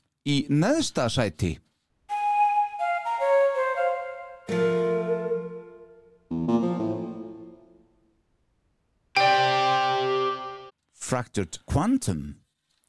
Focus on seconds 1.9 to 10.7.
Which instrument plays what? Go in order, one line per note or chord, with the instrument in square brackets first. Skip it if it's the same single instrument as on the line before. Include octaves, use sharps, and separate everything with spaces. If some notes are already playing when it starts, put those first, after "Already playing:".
[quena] G#5
F5
A#5
C#5
C5
F5
[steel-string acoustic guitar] F3 A3 [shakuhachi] A#4
[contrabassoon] E2
A#2
F3
A2
[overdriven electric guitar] G4 C5 [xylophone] D5 G5